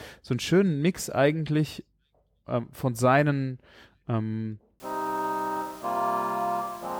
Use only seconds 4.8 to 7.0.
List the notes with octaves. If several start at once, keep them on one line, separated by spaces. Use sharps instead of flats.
C3 G3 C4 D#4
C3 G3 A#3 F4
A#2 F3 G#3 C4